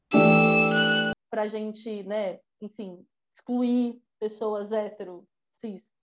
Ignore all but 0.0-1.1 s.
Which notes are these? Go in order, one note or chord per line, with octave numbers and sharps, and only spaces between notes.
E3 A3 D4 G4 E6
F#6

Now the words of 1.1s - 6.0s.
pra gente, né, enfim, excluir pessoas hétero, cis,